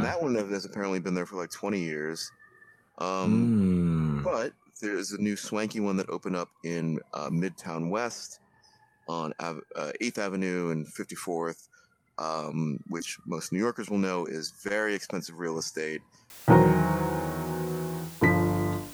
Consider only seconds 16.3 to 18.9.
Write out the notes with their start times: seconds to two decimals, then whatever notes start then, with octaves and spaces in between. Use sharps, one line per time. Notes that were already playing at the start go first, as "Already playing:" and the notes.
16.48 E2 D#3 F#3 C5 A#5
18.21 G1 F3 B6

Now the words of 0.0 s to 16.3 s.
that one has apparently been there for like 20 years. Um, mm. But there's a new swanky one that opened up in uh, Midtown West on uh, 8th Avenue and 54th, um, which most New Yorkers will know is very expensive real estate.